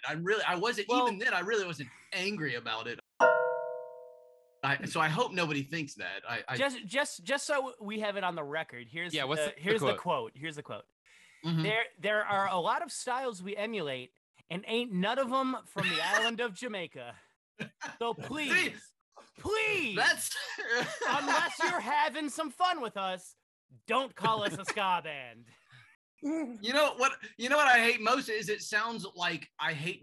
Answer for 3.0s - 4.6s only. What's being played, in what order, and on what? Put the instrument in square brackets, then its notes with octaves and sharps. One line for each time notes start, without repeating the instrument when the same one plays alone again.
[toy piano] B4 C5 D#5 E5 A#5 C6